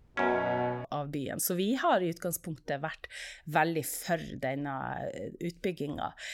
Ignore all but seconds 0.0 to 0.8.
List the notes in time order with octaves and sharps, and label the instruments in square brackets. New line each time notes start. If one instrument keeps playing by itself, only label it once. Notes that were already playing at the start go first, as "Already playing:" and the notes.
[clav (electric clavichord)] F#2 C#4 [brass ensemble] B2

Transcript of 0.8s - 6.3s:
av, byen. Så vi har i utgangspunktet vært veldig for denne utbygginga.